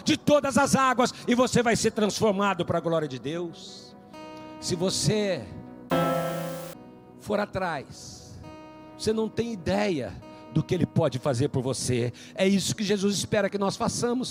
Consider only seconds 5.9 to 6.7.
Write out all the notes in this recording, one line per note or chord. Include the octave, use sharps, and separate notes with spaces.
E3 C4 C#4 F4 C5 E5